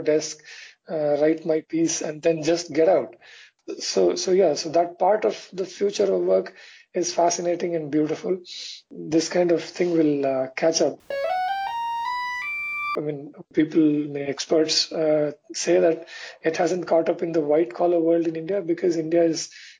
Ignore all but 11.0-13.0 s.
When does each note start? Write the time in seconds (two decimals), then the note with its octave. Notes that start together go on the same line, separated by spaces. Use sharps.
11.10 C#5
11.24 E5
11.30 F#5
11.48 G5
11.67 A#5
12.05 B5
12.42 D6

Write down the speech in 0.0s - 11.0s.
a desk, uh, write my piece, and then just get out. So, so yeah, so that part of the future of work is fascinating and beautiful. This kind of thing will uh, catch up.